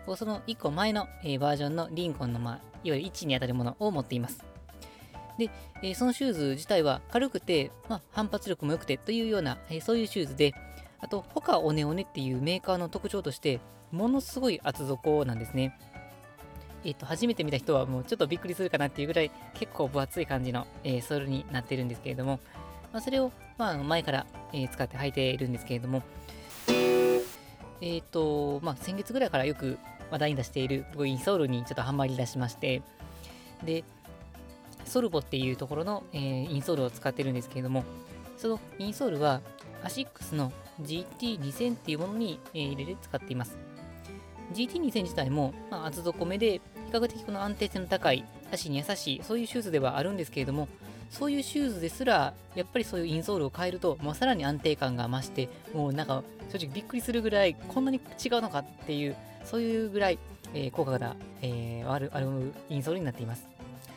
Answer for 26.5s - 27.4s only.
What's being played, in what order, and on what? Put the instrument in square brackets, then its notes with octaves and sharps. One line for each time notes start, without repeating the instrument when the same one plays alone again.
[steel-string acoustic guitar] C3 E3 B3 D4 F#4